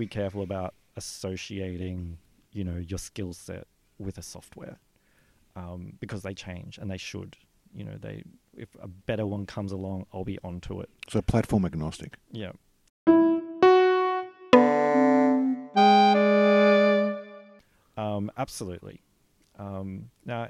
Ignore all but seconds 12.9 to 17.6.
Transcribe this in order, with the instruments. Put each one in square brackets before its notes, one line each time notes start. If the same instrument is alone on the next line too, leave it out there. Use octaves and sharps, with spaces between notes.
[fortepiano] E4
[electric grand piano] F#4
[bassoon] D3 [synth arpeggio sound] B3
[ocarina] C4
[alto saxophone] G#3 [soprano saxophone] G5
[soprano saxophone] D5